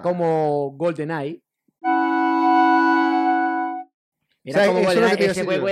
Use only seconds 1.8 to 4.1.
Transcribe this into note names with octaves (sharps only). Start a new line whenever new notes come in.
C#4 E4 F#5